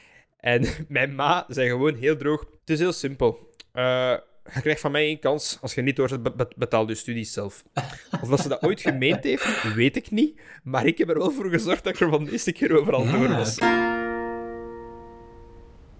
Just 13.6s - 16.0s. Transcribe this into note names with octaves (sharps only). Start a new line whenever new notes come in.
A#3 F4 A#4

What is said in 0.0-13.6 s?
En mijn ma zei gewoon heel droog: Het is heel simpel je krijgt van mij één kans. Als je niet doorzet, betaal je studies zelf. Of dat ze dat ooit gemeend heeft, weet ik niet. Maar ik heb er wel voor gezorgd dat ik er van de eerste keer overal ah, door was.